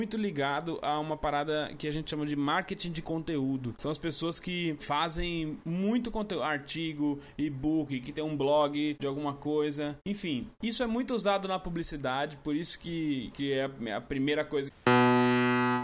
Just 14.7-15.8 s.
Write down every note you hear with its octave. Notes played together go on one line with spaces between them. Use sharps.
B2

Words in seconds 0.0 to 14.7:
ligado a uma parada que a gente chama de marketing de conteúdo. São as pessoas que fazem muito conteúdo, artigo, e-book, que tem um blog de alguma coisa. Enfim, isso é muito usado na publicidade, por isso que, que é a primeira coisa